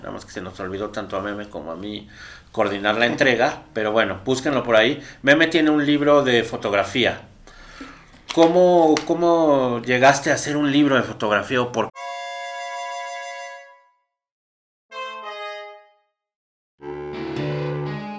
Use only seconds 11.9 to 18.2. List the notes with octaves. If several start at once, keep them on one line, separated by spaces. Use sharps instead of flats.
C#5 F5 B5
A3 C5
G#4 D#5
D2
A#3 E4
D3 B4 C5
G#3